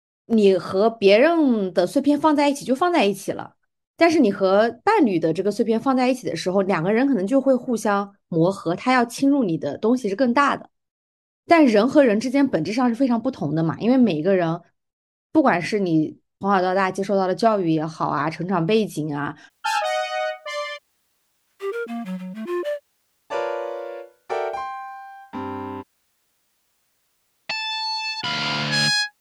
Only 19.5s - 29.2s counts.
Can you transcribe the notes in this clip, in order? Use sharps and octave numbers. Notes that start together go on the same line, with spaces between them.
G#5 A5 E6 F6 G6
D#5 F#5
D5 C6
G4
A#4
A#3
F#3
F#3
A3
F4
D5
F4 A#4 B4 C#5 D5 A5
F#4 A4 A#4 D5 E5 G5
G5 C6
G2 C4
A5
D2 F5 B5
G#5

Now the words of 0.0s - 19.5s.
你和别人的碎片放在一起就放在一起了。但是你和伴侣的这个碎片放在一起的时候，两个人可能就会互相磨合，他要侵入你的东西是更大的。但人和人之间本质上是非常不同的嘛，因为每一个人，不管是你从小到大接受到的教育也好啊，成长背景啊，